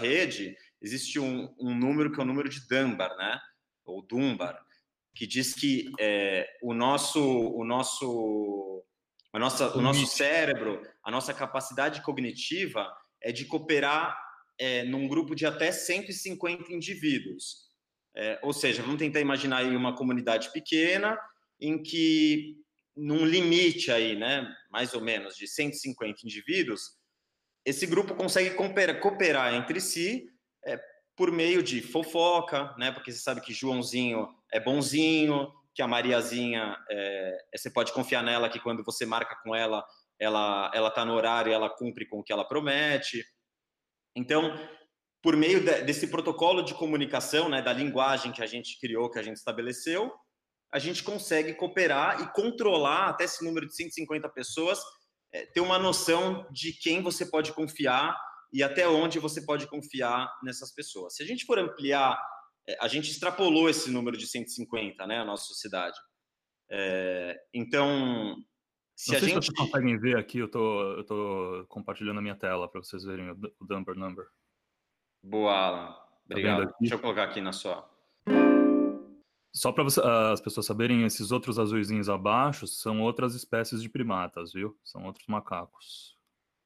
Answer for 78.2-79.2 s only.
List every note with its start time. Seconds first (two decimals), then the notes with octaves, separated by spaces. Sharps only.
78.27 G#3
78.30 C4
78.33 D4
78.35 F4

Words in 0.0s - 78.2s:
rede, existe um, um número que é o número de Dunbar, né? Ou Dunbar, que diz que é, o nosso, o nosso, a nossa, o nosso cérebro, a nossa capacidade cognitiva é de cooperar é, num grupo de até 150 indivíduos. É, ou seja, vamos tentar imaginar aí uma comunidade pequena em que, num limite aí, né, mais ou menos de 150 indivíduos, esse grupo consegue cooperar, cooperar entre si é, por meio de fofoca, né, porque você sabe que Joãozinho é bonzinho, que a Mariazinha, é, você pode confiar nela que quando você marca com ela, ela ela está no horário ela cumpre com o que ela promete. Então, por meio de, desse protocolo de comunicação, né, da linguagem que a gente criou, que a gente estabeleceu, a gente consegue cooperar e controlar até esse número de 150 pessoas, é, ter uma noção de quem você pode confiar e até onde você pode confiar nessas pessoas. Se a gente for ampliar, é, a gente extrapolou esse número de 150, né, a nossa sociedade. É, então, se Não a gente. Se vocês conseguem ver aqui, eu tô, eu tô compartilhando a minha tela para vocês verem o, o number number. Boa, Alan. Tá Obrigado. Tá Deixa eu colocar aqui na sua.